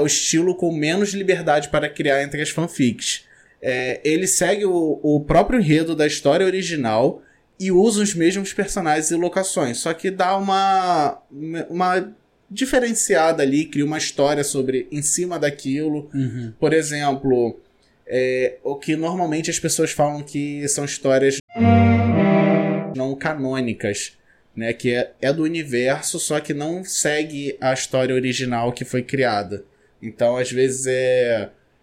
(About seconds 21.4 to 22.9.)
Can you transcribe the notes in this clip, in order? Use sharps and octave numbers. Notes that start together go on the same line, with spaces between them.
G2 A#3 F5
D#3 E3 G3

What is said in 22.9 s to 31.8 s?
não canônicas, né? Que é, é do universo, só que não segue a história original que foi criada. Então, às vezes é.